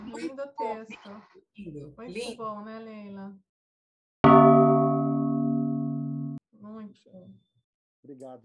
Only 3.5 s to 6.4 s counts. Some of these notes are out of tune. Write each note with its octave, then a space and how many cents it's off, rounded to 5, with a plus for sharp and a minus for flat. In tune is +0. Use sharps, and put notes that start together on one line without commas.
D3 +0 A#3 +45 C#4 +10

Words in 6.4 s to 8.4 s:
Muito bom. Obrigado.